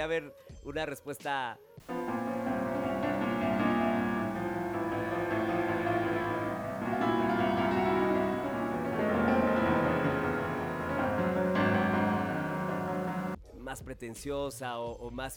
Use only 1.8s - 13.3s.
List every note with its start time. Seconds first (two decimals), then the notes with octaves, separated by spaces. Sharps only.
1.88 F3 B3
2.08 A#2 C4
2.27 F3 C#4
2.46 C2 C4
2.65 C2
2.75 C#4
2.83 C2
3.03 C2 D4
3.21 A#2
3.41 C2
3.59 A#2 D#4
3.79 C2
3.98 C2
4.17 A2
4.35 F3
4.54 F3
4.73 A1 E4
4.92 A1
5.11 F3
5.31 A2
5.49 F3
5.69 A1
5.86 A2 F4
6.02 F4
6.05 A1
6.15 E4
6.25 A1 D#4
6.43 C2 D#4
6.63 C2
6.81 A#2 F#4
6.92 F4
7.00 A#2 E4
7.19 C2
7.29 F4
7.39 C2
7.57 C2 F4
7.71 F#4
7.76 C2
7.85 E4
7.96 C2 D#4
8.10 D#4
8.14 C2 D4
8.33 C2
8.43 C#4
8.53 A#2
8.72 E2
8.85 C#4
8.90 E2 A3
8.99 G#3
9.09 F1
9.14 A#3
9.28 F1 C4
9.42 D#4
9.47 F1
9.56 E4
9.66 E2 D#4
9.85 C#3 D4
10.04 C#3
10.23 E2
10.42 E2
10.60 E2
10.79 F1
10.89 C#4
10.98 G#2 C4
11.18 F#3
11.36 F#3
11.55 G#1 D4
11.74 G#1
11.93 G#2
12.12 G#1
12.30 D#3
12.50 F#3
12.69 G#2 D4
12.88 F#3
13.07 F#3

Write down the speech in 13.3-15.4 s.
más pretenciosa o, más